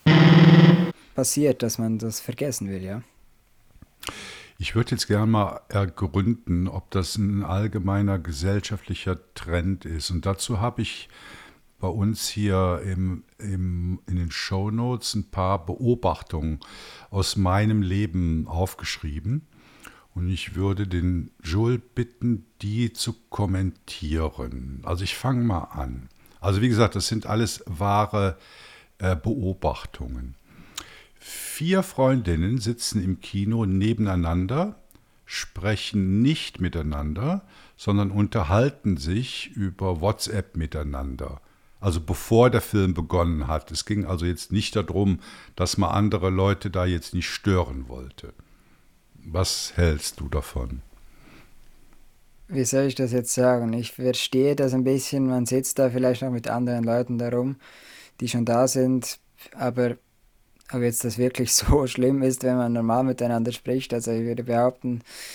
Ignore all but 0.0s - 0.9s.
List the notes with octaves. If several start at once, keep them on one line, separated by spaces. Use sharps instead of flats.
D#3 F3